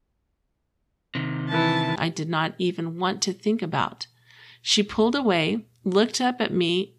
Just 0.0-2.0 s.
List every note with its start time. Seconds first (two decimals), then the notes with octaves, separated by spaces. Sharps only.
1.15 C3 D#3
1.49 E3 A5